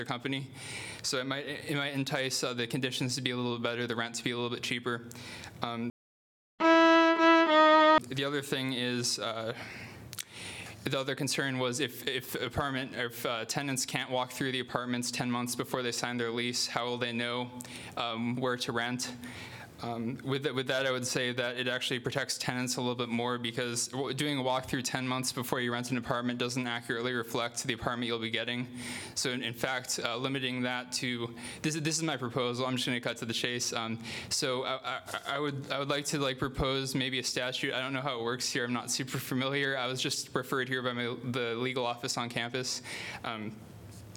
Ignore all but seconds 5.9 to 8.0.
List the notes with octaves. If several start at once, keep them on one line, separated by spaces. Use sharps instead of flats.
E4
E4
D#4